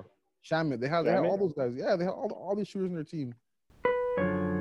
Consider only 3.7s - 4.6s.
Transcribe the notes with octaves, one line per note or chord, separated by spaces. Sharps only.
B4
F#2 D3 F3 C#5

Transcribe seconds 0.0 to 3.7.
Uh, Shamet. They had they had all those guys. Yeah, they had all, all these shooters in their team,